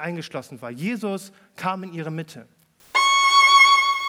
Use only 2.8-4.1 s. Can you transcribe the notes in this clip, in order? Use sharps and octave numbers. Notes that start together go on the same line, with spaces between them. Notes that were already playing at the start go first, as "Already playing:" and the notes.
C#6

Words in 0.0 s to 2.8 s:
eingeschlossen war. Jesus kam in ihre Mitte.